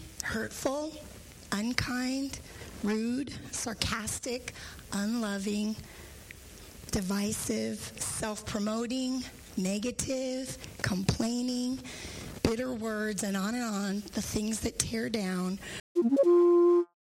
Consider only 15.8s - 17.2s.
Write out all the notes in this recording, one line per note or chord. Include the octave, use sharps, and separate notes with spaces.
F4
A#3
C#4
C#5
F4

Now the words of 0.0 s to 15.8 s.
hurtful, unkind, rude, sarcastic, unloving, divisive, self promoting, negative, complaining, bitter words, and on and on, the things that tear down